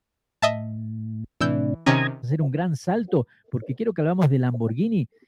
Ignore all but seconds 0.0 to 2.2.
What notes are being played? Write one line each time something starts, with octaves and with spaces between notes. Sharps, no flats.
A2 D#5 E5 A5
A2 C3 E3 D4 E6 G6
C3 D#3 C#4 A#5 D#6 G#6